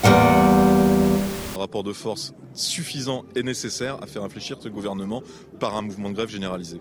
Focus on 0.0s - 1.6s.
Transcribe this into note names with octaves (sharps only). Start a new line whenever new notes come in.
E2 F3 G3 A#3 F#5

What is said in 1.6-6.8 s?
rapport de force suffisant et nécessaire à faire réfléchir ce gouvernement par un mouvement de grève généralisé.